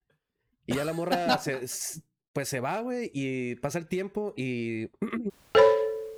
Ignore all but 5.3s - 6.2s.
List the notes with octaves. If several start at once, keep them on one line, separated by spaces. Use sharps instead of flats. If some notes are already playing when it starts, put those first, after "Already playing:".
A4 C5 C#5 B5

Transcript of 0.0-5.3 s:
Y ya la morra se, pues se va, güey, y pasa el tiempo y